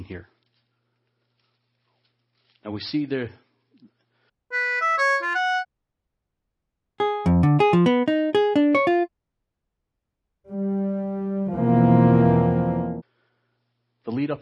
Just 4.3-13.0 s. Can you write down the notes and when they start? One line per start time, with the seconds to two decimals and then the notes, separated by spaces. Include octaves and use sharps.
4.52 B4
4.81 E5
4.98 C#5
5.22 F4
5.35 F#5
7.00 G#4
7.26 F2
7.43 D3
7.60 G#4
7.73 F3
7.86 B3
8.08 D#4
8.35 G#4
8.56 D4
8.75 C#5
8.87 F4
10.49 G3
11.53 E2 B2 E3 F3 A#3 C4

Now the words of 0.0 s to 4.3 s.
here. Now we see the,